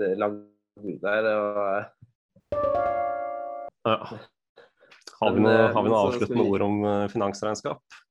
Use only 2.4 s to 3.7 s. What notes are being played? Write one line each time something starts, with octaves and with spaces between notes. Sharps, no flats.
D5
C#5
F5
F5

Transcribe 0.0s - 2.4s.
langt ut der. Og...